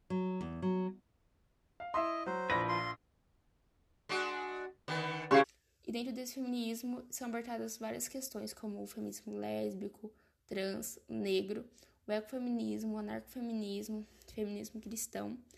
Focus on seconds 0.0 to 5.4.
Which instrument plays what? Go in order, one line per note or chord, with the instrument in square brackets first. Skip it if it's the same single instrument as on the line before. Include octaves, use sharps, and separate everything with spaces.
[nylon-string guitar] F#3
E2
F#3
[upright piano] F5
[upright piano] E4 E5 C6 [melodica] D#5
[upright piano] F#3 [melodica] C5
[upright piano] A#1 A#6 [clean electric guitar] F3 E4 B4
[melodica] F4 C6
[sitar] G#3 D4 F#4
D3 D#3 B3
[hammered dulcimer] C#3 C#5 C#6 [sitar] G#3 B3 E4 [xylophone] G4 F5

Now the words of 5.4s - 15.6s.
E dentro desse feminismo são abordadas várias questões, como o feminismo lésbico, trans, negro, o ecofeminismo, o anarcofeminismo, feminismo cristão,